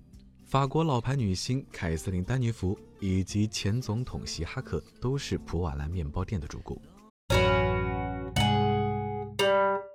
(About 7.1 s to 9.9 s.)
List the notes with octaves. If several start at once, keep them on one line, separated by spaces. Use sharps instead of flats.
A1 F#2 C#4 F#4 B4
C2 G#2 G#4 F#5
G3